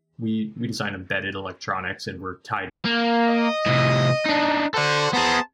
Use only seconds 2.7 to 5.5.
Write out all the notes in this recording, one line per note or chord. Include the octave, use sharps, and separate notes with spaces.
A#3
D#5
A2 C3
D4 D#4
F#4 A4 C5 D5
B3 G#4 C5 A5 A#5